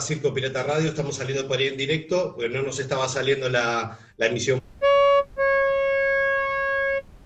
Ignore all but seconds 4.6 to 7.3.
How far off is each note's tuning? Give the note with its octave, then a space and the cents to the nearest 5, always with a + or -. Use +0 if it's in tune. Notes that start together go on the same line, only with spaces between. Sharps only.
C#5 +25
C#5 -20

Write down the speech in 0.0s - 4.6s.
Circo Pirata Radio, estamos saliendo por ahí en directo, pues no nos estaba saliendo la, la emisión